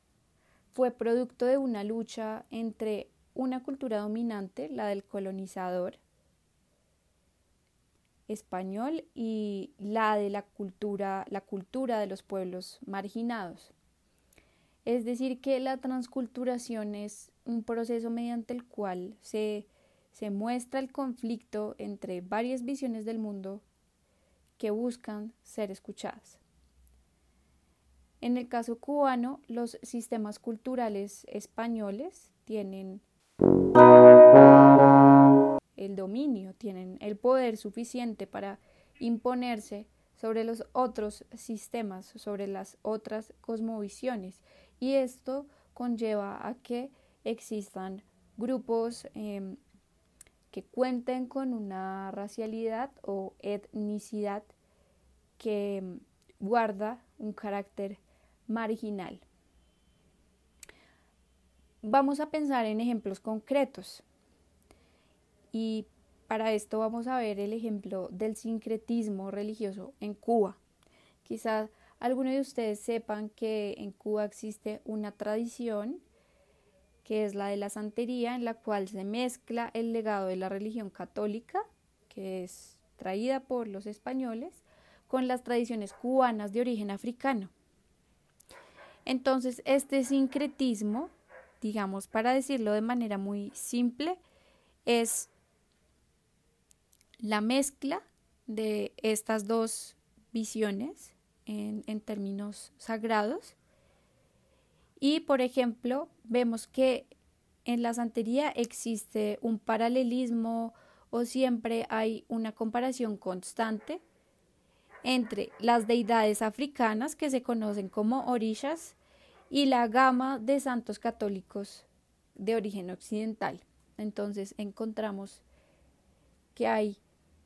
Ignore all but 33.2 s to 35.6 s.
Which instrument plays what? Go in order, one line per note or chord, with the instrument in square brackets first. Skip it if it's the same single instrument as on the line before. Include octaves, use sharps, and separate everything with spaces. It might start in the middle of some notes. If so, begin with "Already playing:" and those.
[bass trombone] F#1
[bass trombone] B2 [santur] D#4 B4
[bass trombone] C#3
C#3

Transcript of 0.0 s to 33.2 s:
fue producto de una lucha entre una cultura dominante, la del colonizador, español y la de la cultura, la cultura de los pueblos marginados. Es decir, que la transculturación es un proceso mediante el cual se, se muestra el conflicto entre varias visiones del mundo que buscan ser escuchadas. En el caso cubano, los sistemas culturales españoles tienen